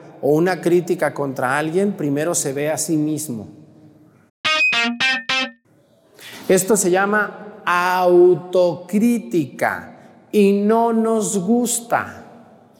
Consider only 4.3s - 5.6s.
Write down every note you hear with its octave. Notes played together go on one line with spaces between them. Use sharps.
D#4
A#3
C4
C4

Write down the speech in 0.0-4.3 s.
o una crítica contra alguien, primero se ve a sí mismo.